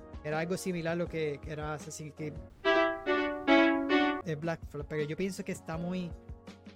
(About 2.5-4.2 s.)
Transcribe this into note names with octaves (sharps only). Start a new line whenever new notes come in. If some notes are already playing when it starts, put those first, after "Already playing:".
E4 G4
D4 F#4
C#4 E4
D4 F#4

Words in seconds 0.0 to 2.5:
Era algo similar a lo que, era Assassin's Creed